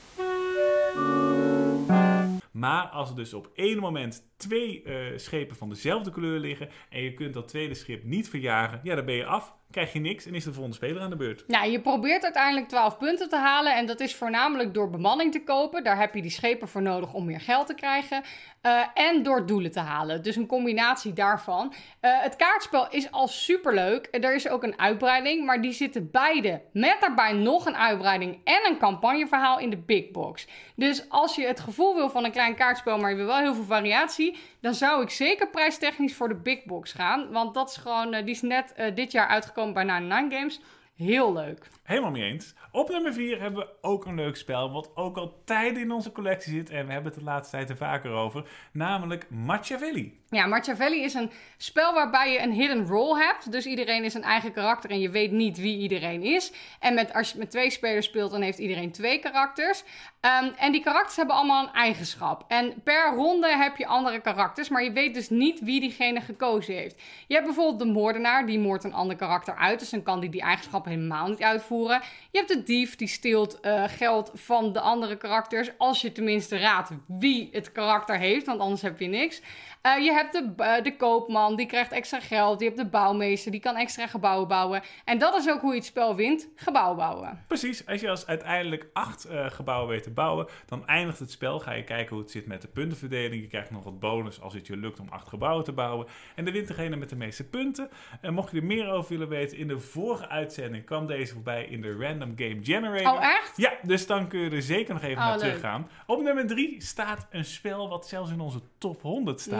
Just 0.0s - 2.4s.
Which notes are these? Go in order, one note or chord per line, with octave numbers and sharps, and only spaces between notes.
F#4
D5
D3 A#3 C#4 D6
A4
C3 F#3 G#3 D4 G5